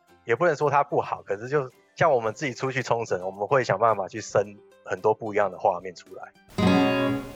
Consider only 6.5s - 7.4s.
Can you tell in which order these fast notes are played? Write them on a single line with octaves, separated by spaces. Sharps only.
G#3 B2 C#4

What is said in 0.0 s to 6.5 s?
也不能说他不好，可是就像我们自己出去冲绳，我们会想办法去生很多不一样的画面出来。